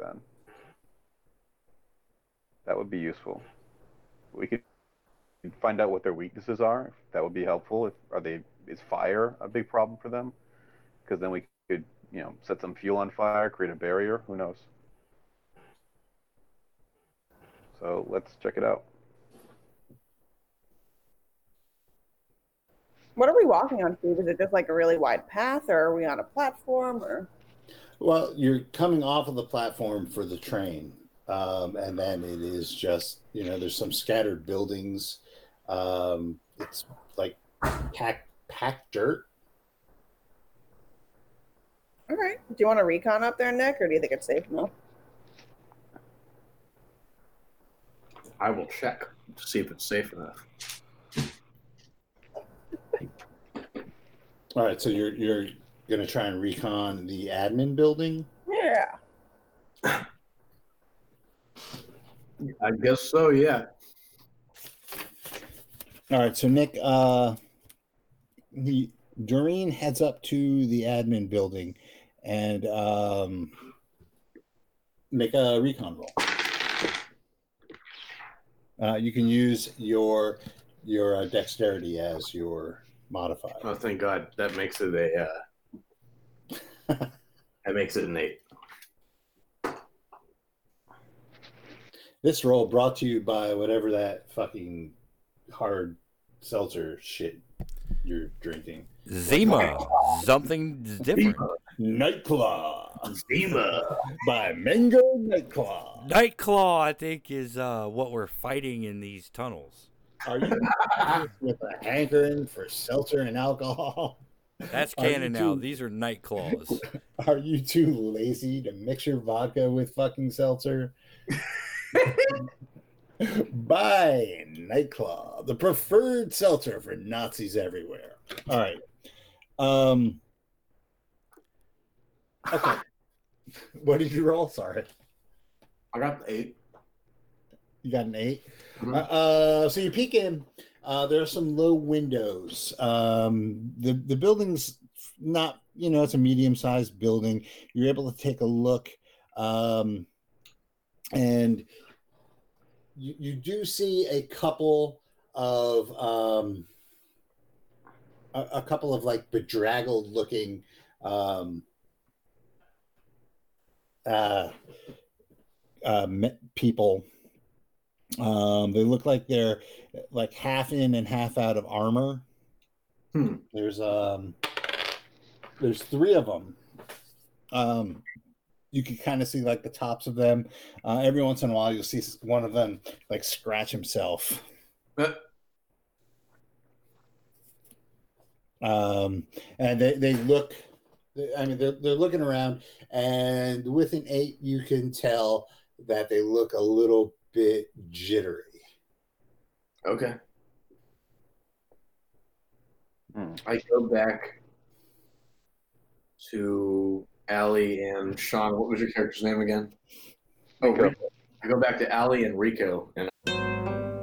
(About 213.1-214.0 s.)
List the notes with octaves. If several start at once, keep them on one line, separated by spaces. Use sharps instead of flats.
G#1 F#3 B3 C5
G3